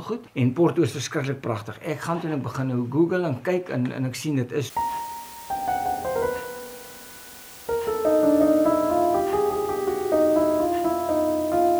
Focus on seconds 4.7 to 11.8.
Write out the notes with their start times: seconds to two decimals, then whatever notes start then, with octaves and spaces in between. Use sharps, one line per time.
4.77 A#5
5.50 G5
5.68 F#5
5.86 F#5
6.05 C5
6.15 A#4
6.22 B4
7.69 A#4
7.87 A4
8.05 D#4
8.23 D4
8.41 D#4
8.65 E4
8.90 F4
9.14 G4
9.33 G#4
9.51 G#4
9.69 G4
9.87 F#4
10.12 D#4
10.36 E4
10.60 F4
10.84 E4
11.09 D#4
11.52 F4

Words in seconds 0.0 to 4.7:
goed. En Porto is verskriklik pragtig. Ek gaan toe net begin nou Google en kyk en en ek sien dit is